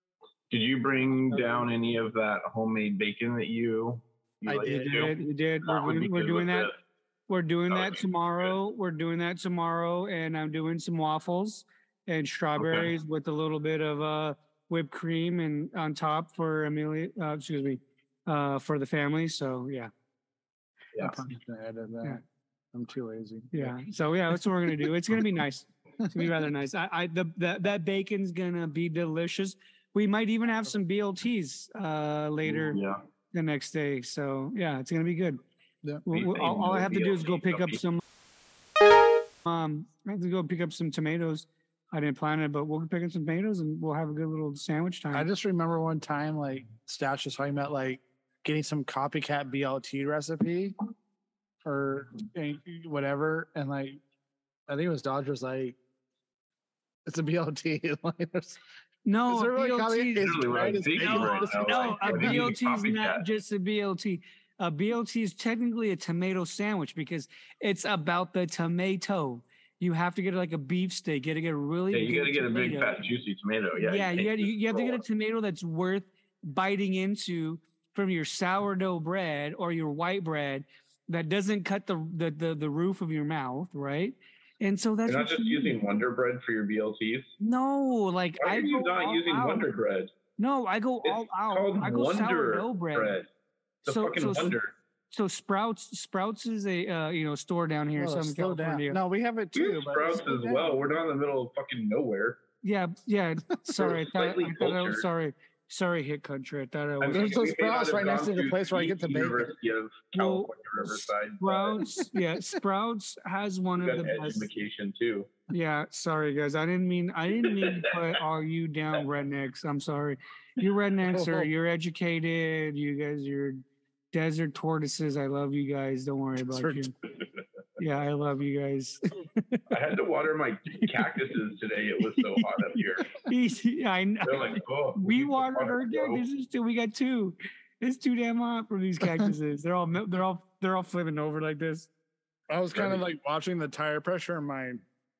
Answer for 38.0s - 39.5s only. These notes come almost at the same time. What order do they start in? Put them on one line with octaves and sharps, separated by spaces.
D#5 G#4 G#5 A#4